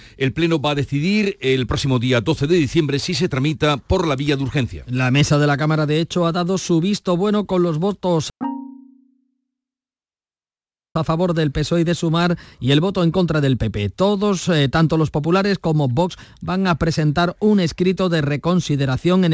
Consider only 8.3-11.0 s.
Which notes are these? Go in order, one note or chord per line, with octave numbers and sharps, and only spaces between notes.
B3 C#4 A#5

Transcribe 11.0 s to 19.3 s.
a favor del PSOE y de Sumar y el voto en contra del PP. Todos, eh, tanto los populares como Vox, van a presentar un escrito de reconsideración en